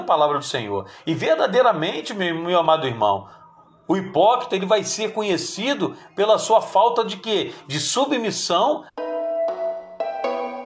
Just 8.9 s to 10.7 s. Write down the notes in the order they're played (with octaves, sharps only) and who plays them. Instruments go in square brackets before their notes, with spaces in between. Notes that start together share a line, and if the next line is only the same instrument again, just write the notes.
[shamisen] D#4 B4 [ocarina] E5
[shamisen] F#3
[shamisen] E5 [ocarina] G5
[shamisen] B3 E4 C#5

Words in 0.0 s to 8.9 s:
palavra do Senhor. E verdadeiramente, meu, meu amado irmão, o hipócrita ele vai ser conhecido pela sua falta de quê? De submissão